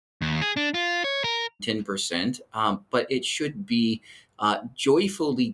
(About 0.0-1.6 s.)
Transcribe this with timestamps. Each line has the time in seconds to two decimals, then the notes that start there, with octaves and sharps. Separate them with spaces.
0.22 D#2
0.42 G#4
0.57 D4
0.74 F4
1.04 C#5
1.24 A#4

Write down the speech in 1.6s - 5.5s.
10%, um, but it should be uh, joyfully